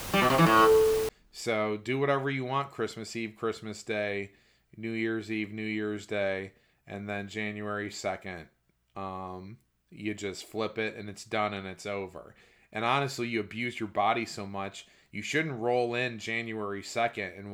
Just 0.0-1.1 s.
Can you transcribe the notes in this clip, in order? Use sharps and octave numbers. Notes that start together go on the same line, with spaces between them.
G3
B2
C3
E3
A2